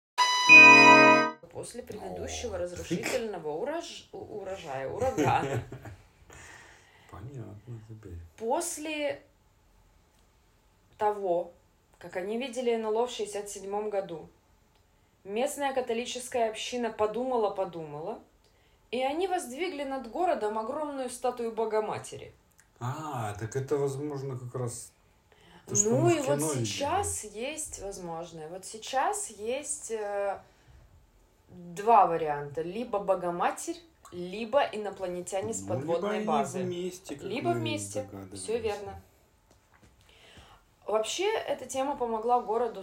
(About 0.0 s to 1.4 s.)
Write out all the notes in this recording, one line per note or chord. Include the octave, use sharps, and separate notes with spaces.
B5
C#3 A#3 D#4 D#7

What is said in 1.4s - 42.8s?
после предыдущего разрушительного урож... урожая, урагана. Понятно теперь. После того, как они видели НЛО в 67 году. Местная католическая община подумала-подумала, и они воздвигли над городом огромную статую Богоматери. А, так это, возможно, как раз то, что ну и вот сейчас видели. есть, возможно, вот сейчас есть э, два варианта. Либо Богоматерь, либо инопланетяне с подводной ну, либо базы. Вместе, либо вместе. Все верно. Вообще, эта тема помогла городу